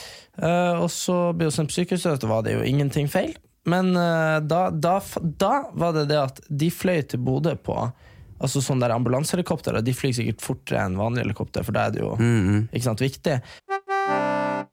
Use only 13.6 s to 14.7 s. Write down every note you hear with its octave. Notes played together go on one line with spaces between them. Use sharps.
G4
G4
C3 G3 D4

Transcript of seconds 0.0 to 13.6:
Uh, og så ble hun sendt på sykehuset, og var det jo ingenting feil. Men uh, da, da, da var det det at de fløy til Bodø på altså sånn der Ambulansehelikoptre de flyr sikkert fortere enn vanlige helikopter, for da er det jo ikke sant, viktig.